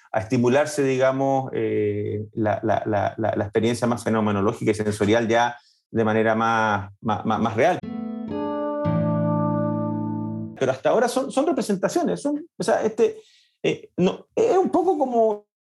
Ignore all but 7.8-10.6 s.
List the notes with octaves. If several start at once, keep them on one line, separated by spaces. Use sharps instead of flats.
A3 B3
D4 G#4 A#4
A2 E3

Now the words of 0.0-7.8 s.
a estimularse, digamos, eh, la, la, la, la, experiencia más fenomenológica y sensorial ya de manera más, más, más real.